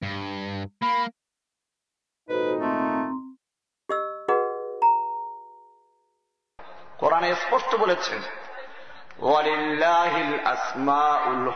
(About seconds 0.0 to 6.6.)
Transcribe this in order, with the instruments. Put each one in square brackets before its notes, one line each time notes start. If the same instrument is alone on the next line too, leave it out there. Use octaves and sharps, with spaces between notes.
[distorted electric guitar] G2
[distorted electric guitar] A#3 [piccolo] B5
[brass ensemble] G#1 A#2 D#4 [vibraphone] F#4 A4 C5 [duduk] B4
[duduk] A3 [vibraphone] C4 A#5 C6
[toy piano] G4 D#5 E6
F#4 G#4 B4 D#5 F#5
A#5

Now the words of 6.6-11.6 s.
কোরআনে স্পষ্ট বলেছেন